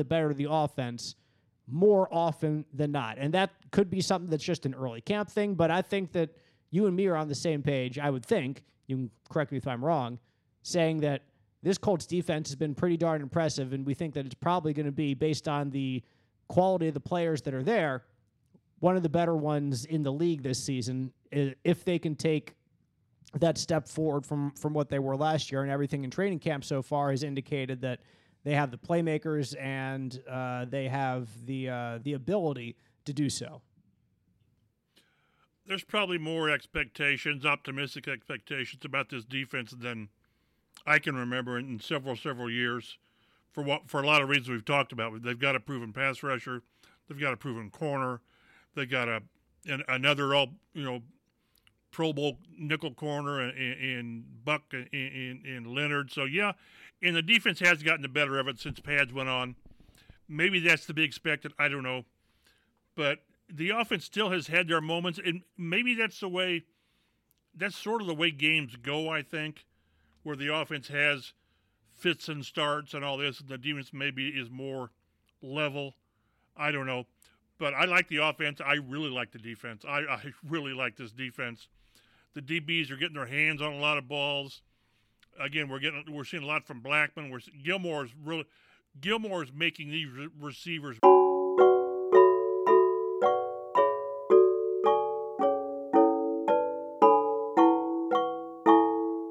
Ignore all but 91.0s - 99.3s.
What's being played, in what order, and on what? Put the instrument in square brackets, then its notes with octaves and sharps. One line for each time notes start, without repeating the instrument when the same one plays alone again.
[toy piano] C#4 F#4 C#5 G#5 B5
F#4 B4 D5 F#5 C#6
F#4 A4 C#5 E5 B5
F#4 A4 E5 B5
B4 D5 F#5 C#6
G#4 C#5 E5 B5
F#4 A4 D5
A4 D5 G#5 C#6
C#4 G#4 C#5
C#4 E4 A4 C#5
B4 D5 A5
D4 A4 C#5 G#5 B5
E4 B4 F#5 A5 C#6
B4 F#5 C#6
E4 A4 E5 G#5 C#6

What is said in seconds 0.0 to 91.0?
the better of the offense more often than not. And that could be something that's just an early camp thing, but I think that you and me are on the same page, I would think, you can correct me if I'm wrong, saying that this Colts defense has been pretty darn impressive, and we think that it's probably going to be based on the quality of the players that are there, one of the better ones in the league this season, if they can take that step forward from from what they were last year and everything in training camp so far has indicated that they have the playmakers and uh, they have the uh, the ability to do so. There's probably more expectations, optimistic expectations about this defense than I can remember in several several years. For what for a lot of reasons we've talked about, they've got a proven pass rusher, they've got a proven corner, they've got a an, another all you know Pro Bowl nickel corner and, and Buck and, and, and, Leonard. So yeah, and the defense has gotten the better of it since pads went on. Maybe that's to be expected. I don't know, but the offense still has had their moments, and maybe that's the way. That's sort of the way games go. I think, where the offense has fits and starts and all this, and the defense maybe is more level. I don't know. But I like the offense. I really like the defense. I, I really like this defense the DBs are getting their hands on a lot of balls. Again, we're getting we're seeing a lot from Blackmon. We're Gilmore's really Gilmore's making these re- receivers